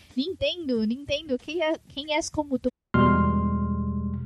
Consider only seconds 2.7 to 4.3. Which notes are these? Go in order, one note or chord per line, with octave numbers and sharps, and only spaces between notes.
E2 B2 G3 G#3 C6 F6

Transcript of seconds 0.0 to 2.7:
Nintendo, Nintendo, quem, é, quem és como tu?